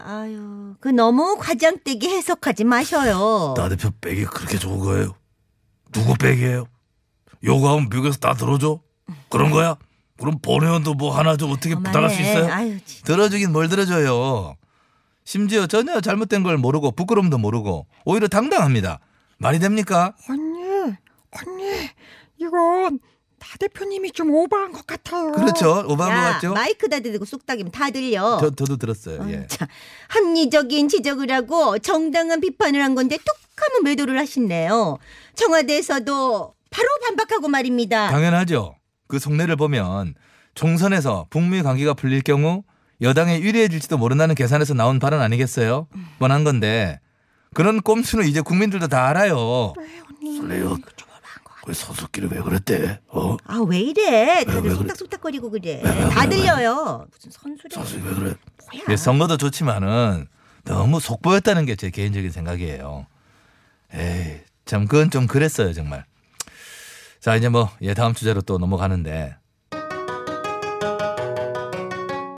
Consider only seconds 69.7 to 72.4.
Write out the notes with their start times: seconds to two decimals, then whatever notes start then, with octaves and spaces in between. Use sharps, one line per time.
69.72 D#4
69.90 F#4
70.08 B3
70.27 D#4
70.44 G#4
70.62 G#4
70.81 G#3
70.99 G#3
71.17 B2
71.36 B2
71.55 B3
71.73 F#3
71.91 F#4
72.09 C#4